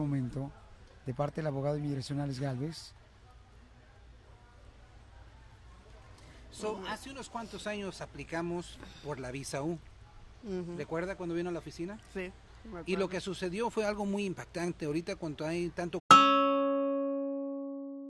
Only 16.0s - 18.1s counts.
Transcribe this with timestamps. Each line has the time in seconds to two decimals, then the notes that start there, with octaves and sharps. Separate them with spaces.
16.11 C#4 E6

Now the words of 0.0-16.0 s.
momento, de parte del abogado inmigracional Alex Galvez, So, hace unos cuantos años aplicamos por la visa U. ¿Recuerda cuando vino a la oficina? Sí. me Y lo que sucedió fue algo muy impactante. Ahorita cuando hay tanto